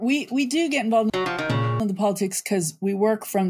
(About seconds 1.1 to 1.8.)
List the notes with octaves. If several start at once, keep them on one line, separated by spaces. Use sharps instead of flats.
F#3
F3
D#3
A#2 C#3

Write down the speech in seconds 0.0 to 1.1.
We, we do get involved